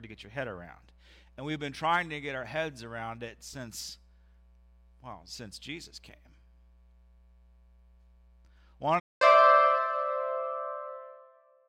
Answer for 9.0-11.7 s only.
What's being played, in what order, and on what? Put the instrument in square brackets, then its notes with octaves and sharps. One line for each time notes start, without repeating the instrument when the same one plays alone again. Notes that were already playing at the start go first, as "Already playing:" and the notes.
[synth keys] C5 D5 E5